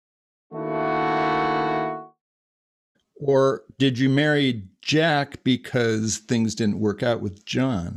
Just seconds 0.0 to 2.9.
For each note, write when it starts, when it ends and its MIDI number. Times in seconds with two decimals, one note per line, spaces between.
0.53 2.05 51
0.53 2.05 57
0.53 2.05 58
0.53 2.05 62
0.53 2.05 64
0.53 2.05 66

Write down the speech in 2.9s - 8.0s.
or did you marry Jack because things didn't work out with John?